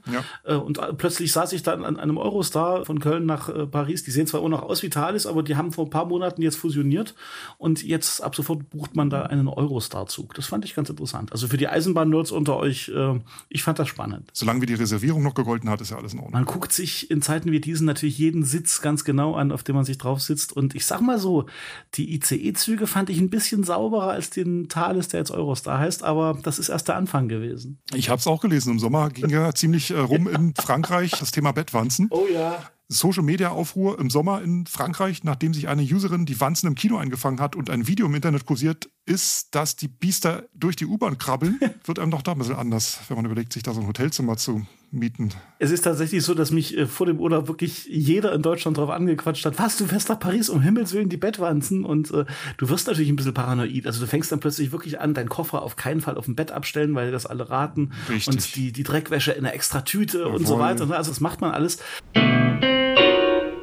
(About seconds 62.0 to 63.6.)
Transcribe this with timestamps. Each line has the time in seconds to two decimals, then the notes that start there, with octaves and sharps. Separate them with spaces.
62.16 B2 D3 E3 A3
62.63 C4
62.97 D#4 F4 F#4 A#4 B4 C#5